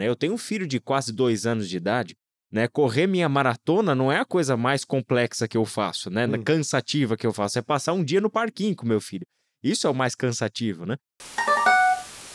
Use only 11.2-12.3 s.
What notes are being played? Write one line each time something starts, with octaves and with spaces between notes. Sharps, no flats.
A#5
D5
A#5
F#5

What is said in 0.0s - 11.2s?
Né? Eu tenho um filho de quase dois anos de idade. Né? Correr minha maratona não é a coisa mais complexa que eu faço, né? Hum. cansativa que eu faço. É passar um dia no parquinho com meu filho. Isso é o mais cansativo, né?